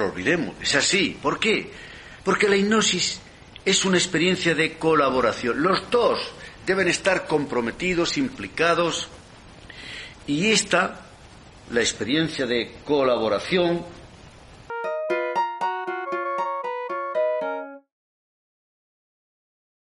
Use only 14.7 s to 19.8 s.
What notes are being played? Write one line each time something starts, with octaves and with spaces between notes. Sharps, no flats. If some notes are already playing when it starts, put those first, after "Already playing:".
Already playing: A#4
D#5
F4 B4
A#5
F#4 A#5
F4 F#4
C#5
F4
C#5
A#5
C#5
B4 A#5
F4 C#5
B4 D#5
C#4 A#4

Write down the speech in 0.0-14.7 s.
lo olvidemos, es así. ¿Por qué? Porque la hipnosis es una experiencia de colaboración. Los dos deben estar comprometidos, implicados. Y esta, la experiencia de colaboración,